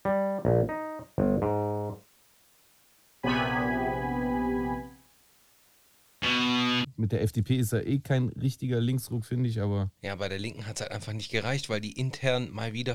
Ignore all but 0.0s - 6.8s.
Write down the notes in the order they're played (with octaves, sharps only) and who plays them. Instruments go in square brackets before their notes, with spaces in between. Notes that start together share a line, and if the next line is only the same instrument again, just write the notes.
[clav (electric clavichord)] G3
A#1
D#4
G1
G#2
[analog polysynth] A#1 C3 B3 G4 G#5 B5
[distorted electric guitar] B2